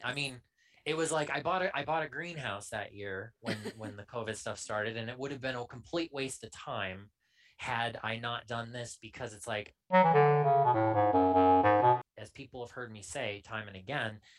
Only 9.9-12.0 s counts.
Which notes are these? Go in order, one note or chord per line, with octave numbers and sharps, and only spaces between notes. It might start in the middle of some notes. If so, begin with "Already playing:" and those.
F#3
E3
D3
C#3
B2
A2
G#2
F#2
F#2
G#2
B2